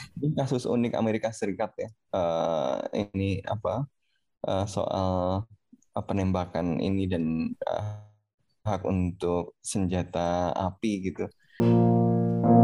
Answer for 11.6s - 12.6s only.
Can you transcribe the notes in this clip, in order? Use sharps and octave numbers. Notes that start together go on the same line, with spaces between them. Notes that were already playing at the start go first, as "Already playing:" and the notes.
Already playing: A#2 F3 A#3
A#2 F3 A#3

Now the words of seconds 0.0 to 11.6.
Ini kasus unik Amerika Serikat ya. Eh, ini apa eh, soal eh, penembakan ini dan eh, hak untuk senjata api gitu.